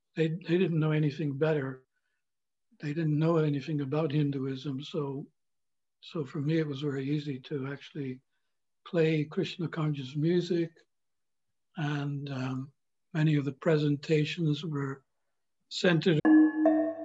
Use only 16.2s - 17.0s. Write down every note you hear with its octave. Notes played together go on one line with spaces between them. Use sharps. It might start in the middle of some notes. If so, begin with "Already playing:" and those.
D#4
E5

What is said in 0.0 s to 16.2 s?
they they didn't know anything better. They didn't know anything about hinduism. So so for me it was very easy to actually play krishna conscious music. And um, many of the presentations were centered